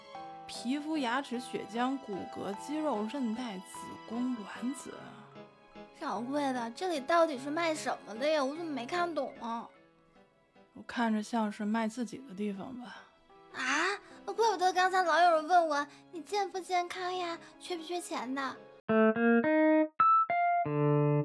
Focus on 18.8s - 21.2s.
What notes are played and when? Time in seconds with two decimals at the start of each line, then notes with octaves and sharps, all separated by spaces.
18.89 A3
19.16 A#3
19.44 D#4
20.00 E6
20.30 F5
20.66 D3